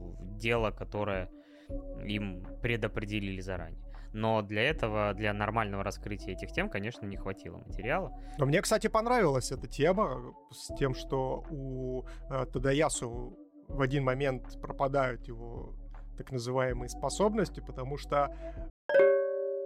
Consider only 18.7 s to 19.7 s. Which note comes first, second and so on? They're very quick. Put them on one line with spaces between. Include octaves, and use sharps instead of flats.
D5 C#5 G4